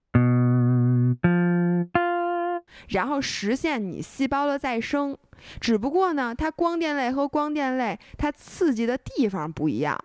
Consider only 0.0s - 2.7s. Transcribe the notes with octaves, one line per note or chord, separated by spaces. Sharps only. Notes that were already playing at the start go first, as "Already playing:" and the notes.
B2
F3
F4